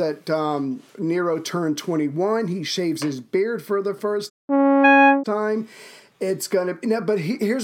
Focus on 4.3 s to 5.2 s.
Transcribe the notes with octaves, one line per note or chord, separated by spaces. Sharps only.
C#4
G#5